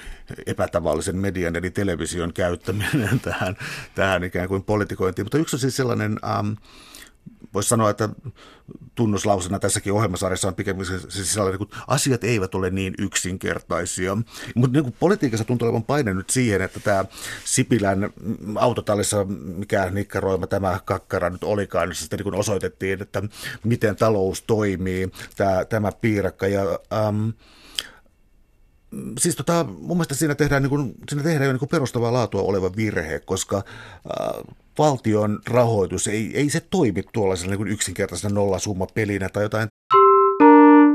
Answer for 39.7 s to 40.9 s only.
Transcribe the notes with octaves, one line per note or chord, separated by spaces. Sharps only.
G4 C6 E6
D4 A#4 A#5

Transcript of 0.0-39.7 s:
epätavallisen median eli television käyttäminen tähän, tähän ikään kuin politikointiin. Mutta yksi on siis sellainen, ähm, voisi sanoa, että tunnuslausena tässäkin ohjelmasarjassa on pikemminkin siis sellainen, että asiat eivät ole niin yksinkertaisia. Mutta niin politiikassa tuntuu olevan paine nyt siihen, että tämä Sipilän autotallissa, mikä nikkaroima tämä kakkara nyt olikaan, niin sitten niin osoitettiin, että miten talous toimii, tämä, tämä piirakka. Ja, ähm, siis tota, mun mielestä siinä tehdään, niin kuin, siinä tehdään jo niin perustavaa laatua oleva virhe, koska äh, valtion rahoitus, ei, ei se toimi tuollaisena niin yksinkertaisena nollasumma-pelinä tai jotain